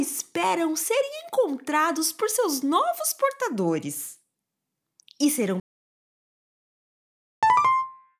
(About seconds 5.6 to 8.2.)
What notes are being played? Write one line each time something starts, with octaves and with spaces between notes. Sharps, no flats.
A5
B5
D6
C6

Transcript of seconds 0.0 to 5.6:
esperam serem encontrados por seus novos portadores. E serão